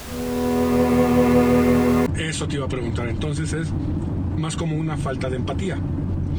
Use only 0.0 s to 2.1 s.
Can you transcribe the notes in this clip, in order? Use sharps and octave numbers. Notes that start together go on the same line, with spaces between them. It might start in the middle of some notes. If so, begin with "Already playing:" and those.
E2 B2 B3